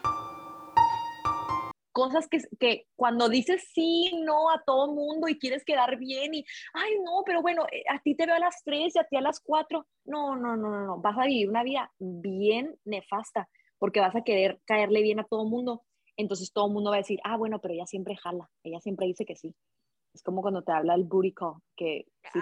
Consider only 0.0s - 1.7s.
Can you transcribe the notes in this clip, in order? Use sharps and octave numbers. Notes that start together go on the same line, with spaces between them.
D6
A#5
D6
C6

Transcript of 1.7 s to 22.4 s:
cosas que, que cuando dices sí, no a todo mundo y quieres quedar bien y, ay, no, pero bueno, eh, a ti te veo a las tres y a ti a las cuatro. No, no, no, no, no. Vas a vivir una vida bien nefasta porque vas a querer caerle bien a todo mundo. Entonces todo el mundo va a decir, ah, bueno, pero ella siempre jala, ella siempre dice que sí. Es como cuando te habla el booty que si